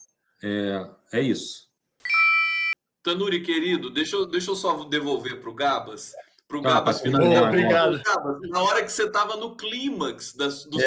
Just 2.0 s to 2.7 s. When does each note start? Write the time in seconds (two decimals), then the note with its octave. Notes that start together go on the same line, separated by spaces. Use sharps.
2.05 B6
2.10 D7
2.14 E6